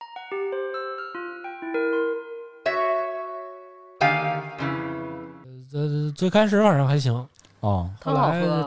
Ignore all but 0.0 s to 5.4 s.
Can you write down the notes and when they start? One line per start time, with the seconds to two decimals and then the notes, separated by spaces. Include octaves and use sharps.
0.01 A#5
0.16 F#5
0.32 G4
0.52 C5
0.74 E6
0.98 F6
1.15 F4
1.44 G5
1.62 E4
1.74 A#4
1.93 C6
2.66 F#4 C#5 E5
4.01 D3 D#3 A#3 G4 F5 G#5
4.58 F2 C#3 E3